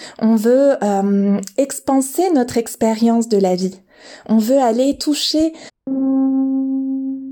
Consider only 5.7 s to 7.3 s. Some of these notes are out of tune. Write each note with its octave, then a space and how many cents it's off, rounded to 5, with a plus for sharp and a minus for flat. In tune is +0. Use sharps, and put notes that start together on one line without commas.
C4 +35